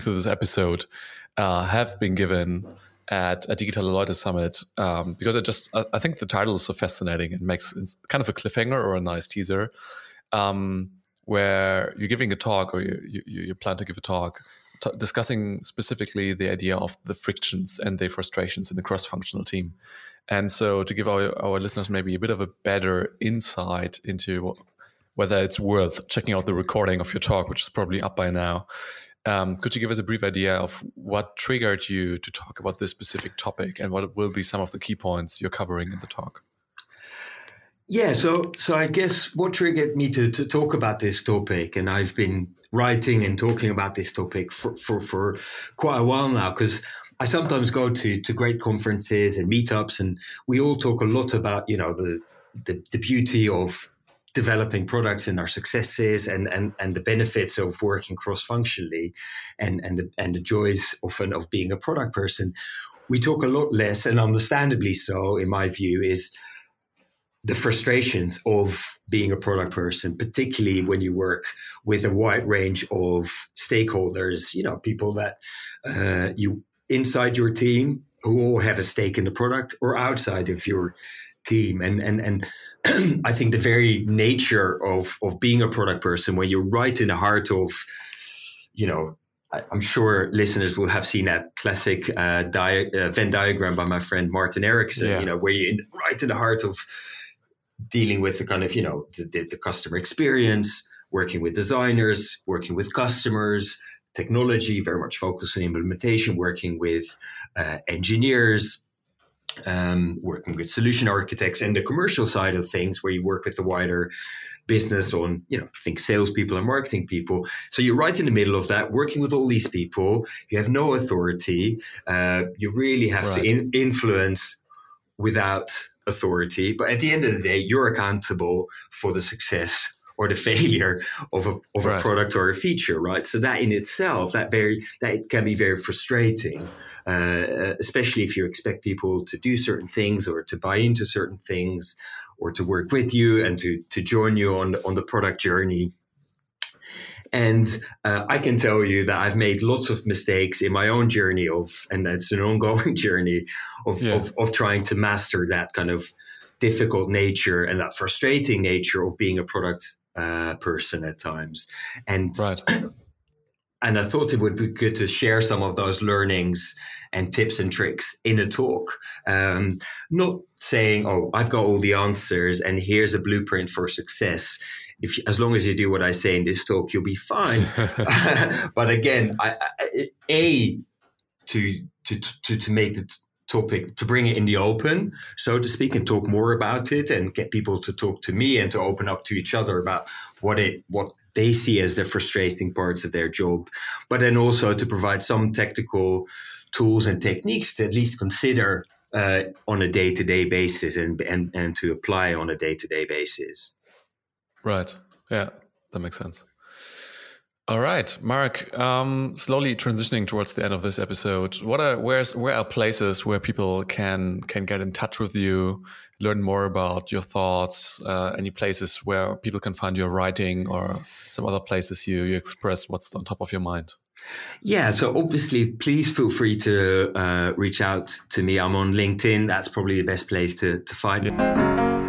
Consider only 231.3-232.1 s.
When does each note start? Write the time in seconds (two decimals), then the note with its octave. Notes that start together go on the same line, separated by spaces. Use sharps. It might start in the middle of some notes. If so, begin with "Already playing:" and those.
Already playing: G#2 F3
231.39 G#3 C4
231.55 F#2 C#3 F#3 G#3
231.78 A#3